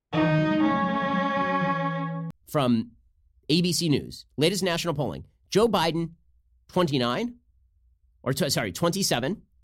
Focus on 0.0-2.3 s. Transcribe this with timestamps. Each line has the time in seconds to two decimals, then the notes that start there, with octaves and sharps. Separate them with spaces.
0.13 E3 D#4
0.26 D#3
0.38 F#3
0.51 G#3
0.63 A3 C#4
0.72 F#3
0.79 G#3
0.88 A3
1.02 F#3
1.12 G#3
1.37 F#3
1.61 E3